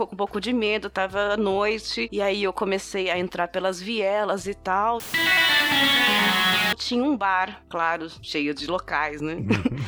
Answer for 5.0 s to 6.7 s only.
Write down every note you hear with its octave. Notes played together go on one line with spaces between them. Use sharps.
E4
F#4
E4
D4
C#4
C#4
B3
G#3
F#3
G#3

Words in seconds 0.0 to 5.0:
Ficou com um pouco de medo, tava noite. E aí eu comecei a entrar pelas vielas e tal.